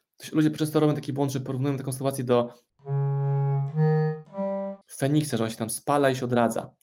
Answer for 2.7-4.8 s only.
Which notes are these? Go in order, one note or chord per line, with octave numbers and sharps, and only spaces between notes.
C#3
D#3
G3